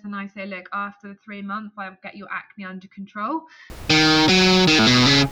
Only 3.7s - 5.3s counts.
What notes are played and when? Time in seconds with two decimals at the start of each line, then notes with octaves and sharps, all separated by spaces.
3.90 D#3
4.29 F#3
4.67 D#3
4.79 A2
4.87 B2
5.06 C#3